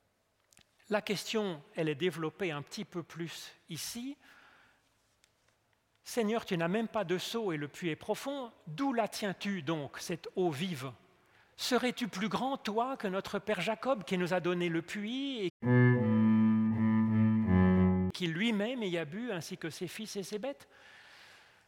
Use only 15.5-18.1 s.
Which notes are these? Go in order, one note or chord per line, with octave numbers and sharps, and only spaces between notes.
B2
A2
A2
A2
F#2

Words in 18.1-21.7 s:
qui lui-même y a bu, ainsi que ses fils et ses bêtes?